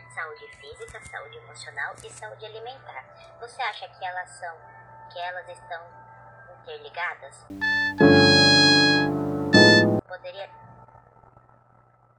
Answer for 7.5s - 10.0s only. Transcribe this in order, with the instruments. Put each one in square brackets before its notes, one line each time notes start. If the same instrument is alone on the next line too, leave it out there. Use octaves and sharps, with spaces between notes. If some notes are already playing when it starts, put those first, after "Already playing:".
Already playing: [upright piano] G2
[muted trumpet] A5
[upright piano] G2 D3 F3 A3 C#4 [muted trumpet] G#5
[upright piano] A2 F3 G#3 B3 D#4 [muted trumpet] A5